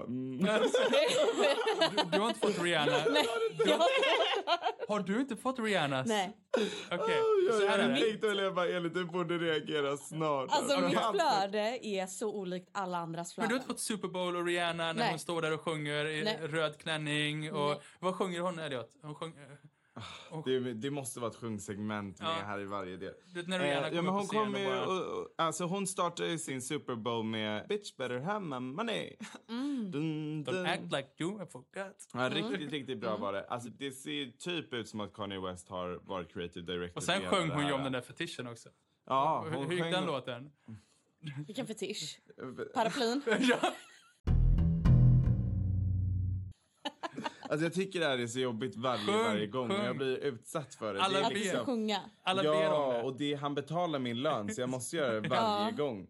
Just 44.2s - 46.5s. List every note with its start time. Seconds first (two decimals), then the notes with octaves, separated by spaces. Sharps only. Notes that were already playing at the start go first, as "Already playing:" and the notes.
44.27 E1 E3
44.58 E2
44.85 E1 A3
45.24 A#1 F#2